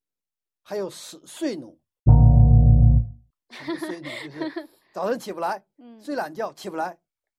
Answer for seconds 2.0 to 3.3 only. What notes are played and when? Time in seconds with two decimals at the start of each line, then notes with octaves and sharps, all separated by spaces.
2.07 A#1 A2 D3 A#3